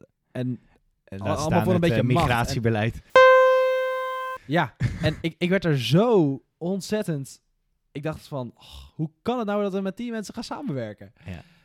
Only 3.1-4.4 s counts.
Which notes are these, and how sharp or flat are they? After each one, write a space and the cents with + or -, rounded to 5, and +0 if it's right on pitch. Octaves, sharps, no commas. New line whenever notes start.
C5 -20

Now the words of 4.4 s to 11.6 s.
ja, en ik, ik werd er zo ontzettend... Ik dacht van, oh, hoe kan het nou dat we met die mensen gaan samenwerken? Ja.